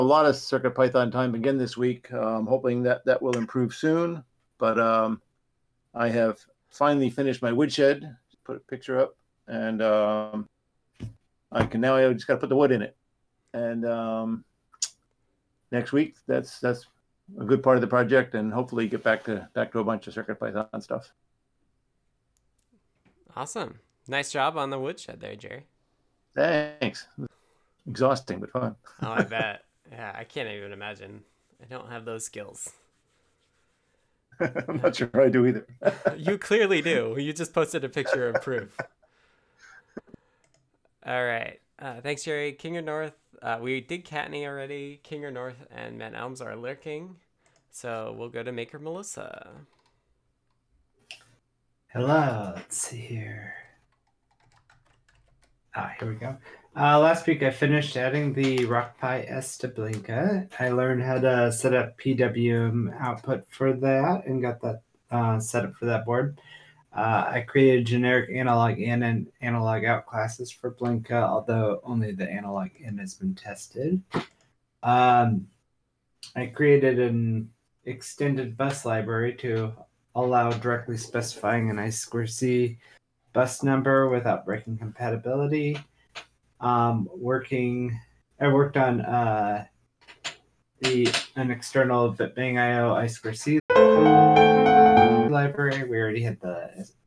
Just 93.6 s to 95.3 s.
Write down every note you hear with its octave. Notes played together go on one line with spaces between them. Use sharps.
B4
A3 C5
D#3
F#5
D#3
A3 G5
C4
F#5
A3
F#5
A#2 G5